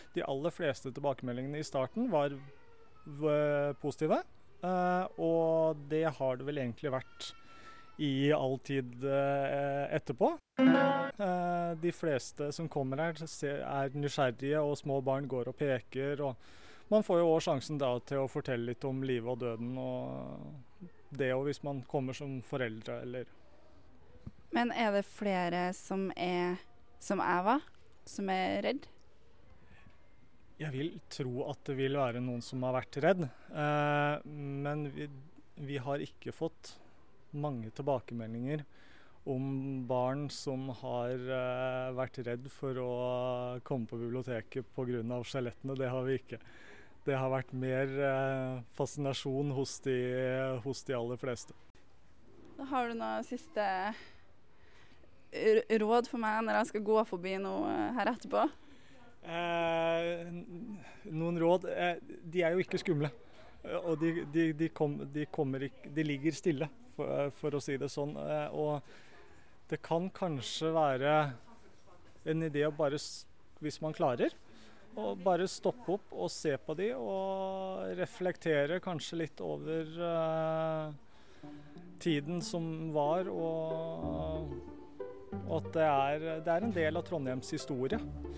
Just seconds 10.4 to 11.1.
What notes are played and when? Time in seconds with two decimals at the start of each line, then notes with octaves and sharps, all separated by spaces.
10.59 C4
10.66 E3
10.74 C#4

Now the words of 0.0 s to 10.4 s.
de aller fleste tilbakemeldingene i starten var positive. Eh, og det har det vel egentlig vært i all tid eh, etterpå.